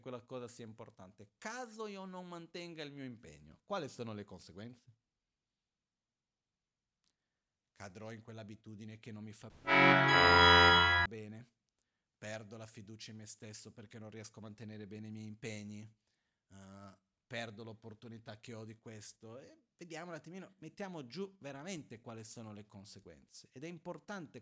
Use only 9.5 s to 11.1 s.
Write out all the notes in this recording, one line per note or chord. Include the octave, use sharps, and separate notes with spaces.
C#3 F#3 E4
F2 B5 G#6